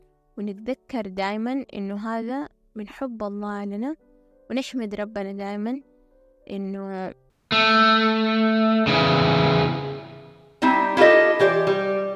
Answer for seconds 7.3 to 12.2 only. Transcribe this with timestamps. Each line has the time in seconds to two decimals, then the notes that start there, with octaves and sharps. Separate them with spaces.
7.52 A3
8.87 C#3 E3
10.62 G3 C4 D#4 E4
10.97 E4 F4 G4 A4 D#5
11.39 E3 G4 C5 D5
11.67 G3